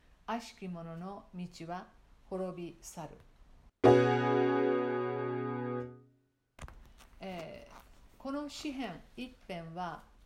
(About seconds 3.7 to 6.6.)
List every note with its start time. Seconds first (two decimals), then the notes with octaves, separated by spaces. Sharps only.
3.84 B2 B3 C#4 F#4 G#4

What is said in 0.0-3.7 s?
悪しき者の道は滅び去る、